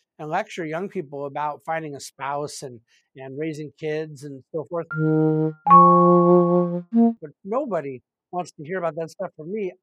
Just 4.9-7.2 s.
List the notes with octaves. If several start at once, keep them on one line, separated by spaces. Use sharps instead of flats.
D#3 F6
F3 G#5 C#6
A#3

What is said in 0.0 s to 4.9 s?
and lecture young people about finding a spouse and and raising kids and so forth.